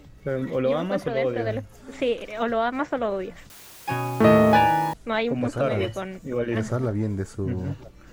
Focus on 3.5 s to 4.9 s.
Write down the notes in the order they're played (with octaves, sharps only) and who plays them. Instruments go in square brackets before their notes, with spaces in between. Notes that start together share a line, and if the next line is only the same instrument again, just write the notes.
[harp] B2 C#4 G#5
[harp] D#2 A2 [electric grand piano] A3 D#5
[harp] B4 D5 A#5 [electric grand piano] G#5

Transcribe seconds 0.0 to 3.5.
Pero o lo amas o lo odias. los- Sí, o lo amas o lo odias.